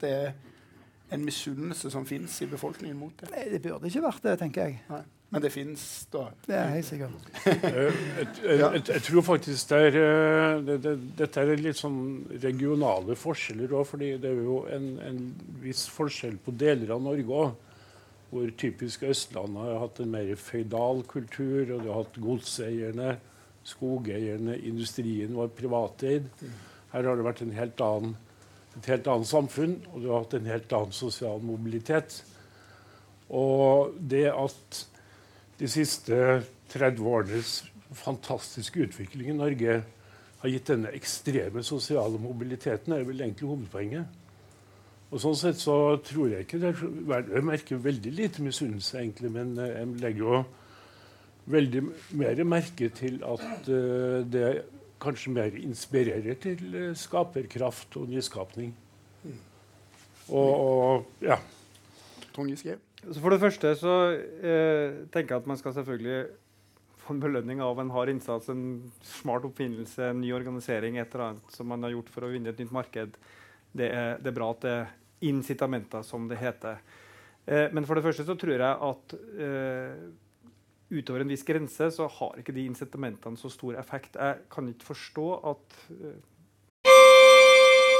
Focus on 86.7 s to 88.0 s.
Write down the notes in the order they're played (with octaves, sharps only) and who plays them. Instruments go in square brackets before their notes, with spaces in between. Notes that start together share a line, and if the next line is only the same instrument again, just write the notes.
[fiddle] C5 D6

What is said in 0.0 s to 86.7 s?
det er en misunnelse som fins i befolkningen mot det? Nei, det burde ikke vært det, tenker jeg. Nei. Men det fins da? Det er helt sikkert. Eh, jeg, jeg, jeg, tror faktisk det er, eh, det, det, dette er litt sånn regionale forskjeller òg. fordi det er jo en, en, viss forskjell på deler av Norge òg. Hvor typisk Østlandet har hatt en mer føydal kultur, og du har hatt godseierne, skogeierne, industrien var privateid. Her har det vært helt annen, et helt annet samfunn, og du har hatt en helt annen sosial mobilitet. Og det at de siste 30 årenes fantastiske utvikling i Norge har gitt denne ekstreme sosiale mobiliteten, er vel egentlig hovedpoenget. Og Sånn sett så tror jeg ikke det er, Jeg merker veldig lite misunnelse, egentlig, men eh, jeg legger jo veldig mer merke til at uh, det kanskje mer inspirerer til uh, skaperkraft og nyskapning. Mm. Og, og ja. Trond Giske? For det første så eh, tenker jeg at man skal selvfølgelig få en belønning av en hard innsats, en smart oppfinnelse, en ny organisering, et eller annet som man har gjort for å vinne et nytt marked. Det er, det er bra at det incitamenter, som det heter. Eh, men for det første så tror jeg at eh, utover en viss grense så har ikke de incitamentene så stor effekt. Jeg kan ikke forstå at eh,